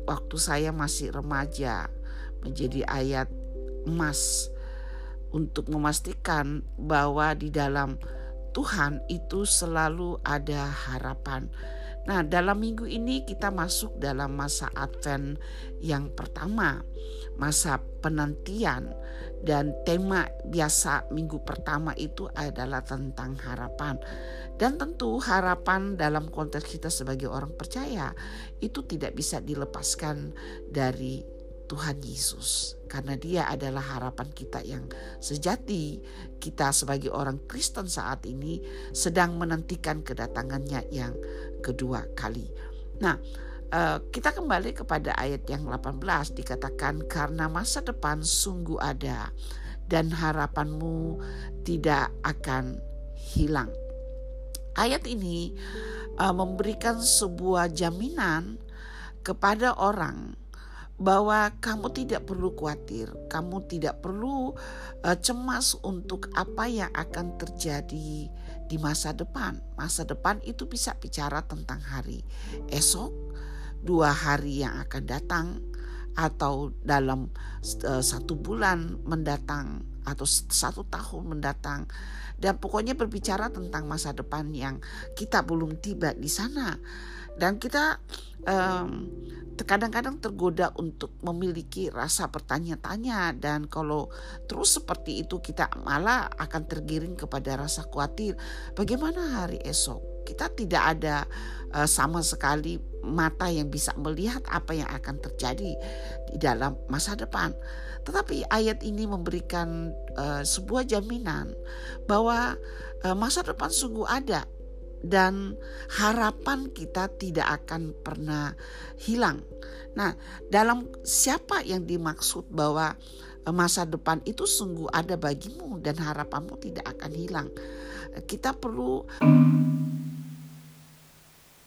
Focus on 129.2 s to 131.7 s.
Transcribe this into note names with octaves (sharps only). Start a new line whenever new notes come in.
D3 D#3 B3 C4 D4